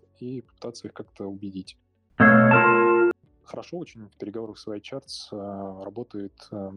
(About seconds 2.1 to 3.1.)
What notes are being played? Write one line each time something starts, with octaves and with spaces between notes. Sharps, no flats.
B2 A3 A4 C#5 F5
F4 A#4 A5